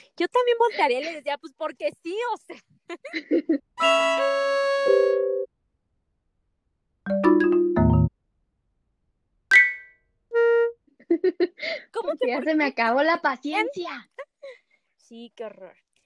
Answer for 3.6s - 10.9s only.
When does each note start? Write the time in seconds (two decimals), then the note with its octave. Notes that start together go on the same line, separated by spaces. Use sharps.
3.80 C#4 E5 B5 E6 F7
4.17 C#5
4.86 G4 B4 C5
7.06 G3 D5
7.24 D#4 F4 F#4 B5 D6 A6
7.40 F4 G#6
7.52 F4
7.76 D#2 A2 D#3 A3 B3
7.90 A2 D#3
9.51 G6 B6 C#7
10.34 A#4